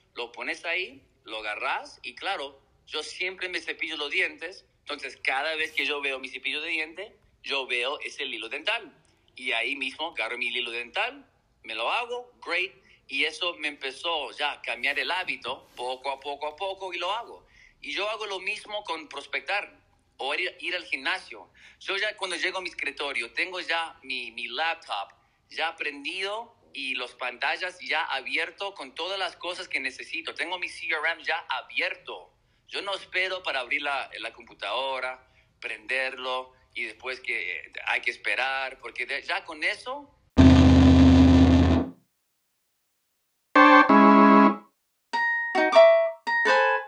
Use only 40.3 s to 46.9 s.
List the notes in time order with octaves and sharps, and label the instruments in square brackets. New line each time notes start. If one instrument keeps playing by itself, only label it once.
[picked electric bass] E2 G2 C3 F3
[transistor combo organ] D4 C5 C#5 G5 A5
G#3 C#4 E4
[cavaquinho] A#5
D#4 F#4
E5 A#5 C#6 D6
A#5
A4 B4 C5 G#5